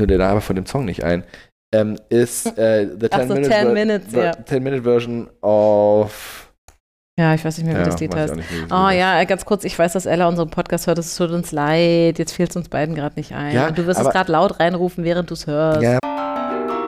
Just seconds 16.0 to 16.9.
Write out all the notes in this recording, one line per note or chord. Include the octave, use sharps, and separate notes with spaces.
C#4 D5 F5 A5 A#5 D6
D5 G5 C6 E6 F6
B3 E5 G#5 E6
C4 D#4 F#4 G4 A#4
E4 F5 A#5 C#6 D6 E6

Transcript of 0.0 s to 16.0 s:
mir der Name von dem Song nicht ein, ähm, ist äh, the Ach 10 so, Minute 10 Ver- Minutes, Ver- ja. 10 Minute Version of ja, ich weiß nicht mehr, wie ja, das Lied heißt. nicht, Oh ja, ganz kurz, ich weiß, dass Ella unseren Podcast hört, es tut uns leid, jetzt fehlt es uns beiden gerade nicht ein. Ja, Und du wirst es gerade laut reinrufen, während du es hörst. Ja,